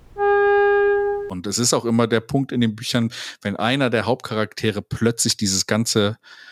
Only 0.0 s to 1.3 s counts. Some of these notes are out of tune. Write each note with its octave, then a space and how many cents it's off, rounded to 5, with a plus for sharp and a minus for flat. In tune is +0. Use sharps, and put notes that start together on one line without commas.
G#4 -40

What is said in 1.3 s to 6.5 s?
Und es ist auch immer der Punkt in den Büchern, wenn einer der Hauptcharaktere plötzlich dieses ganze